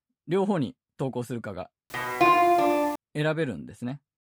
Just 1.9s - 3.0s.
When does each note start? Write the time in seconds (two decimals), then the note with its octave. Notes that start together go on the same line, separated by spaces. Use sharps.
1.94 B2
2.21 F4
2.58 D4